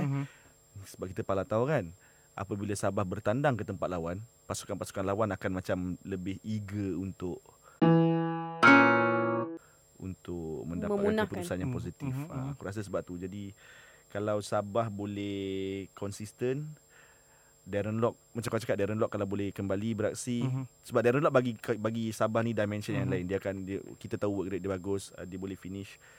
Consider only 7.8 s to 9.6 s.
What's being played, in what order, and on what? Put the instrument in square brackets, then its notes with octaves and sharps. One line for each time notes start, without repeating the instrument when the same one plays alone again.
[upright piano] E3
[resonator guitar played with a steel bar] A#2 C#4 [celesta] E6 F6 C#7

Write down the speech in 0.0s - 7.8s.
Mhm. Sebab kita pala tahu kan. Apabila Sabah bertandang ke tempat lawan, pasukan-pasukan lawan akan macam lebih eager untuk